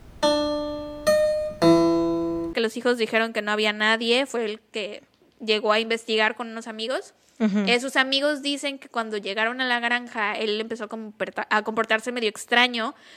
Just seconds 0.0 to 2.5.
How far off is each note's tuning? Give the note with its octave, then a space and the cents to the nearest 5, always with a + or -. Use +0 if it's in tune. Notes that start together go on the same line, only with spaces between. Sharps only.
D4 +15
D#5 -30
E3 +25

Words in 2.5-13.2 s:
que los hijos dijeron que no había nadie, fue el que llegó a investigar con unos amigos. Eh, sus amigos dicen que cuando llegaron a la granja, él empezó a, a comportarse medio extraño,